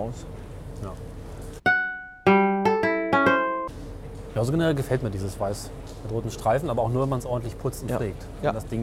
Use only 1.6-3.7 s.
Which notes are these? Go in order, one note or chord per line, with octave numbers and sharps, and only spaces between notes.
F#5
G3
A4
E4
C#4
C5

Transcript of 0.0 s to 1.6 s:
aus. Ja.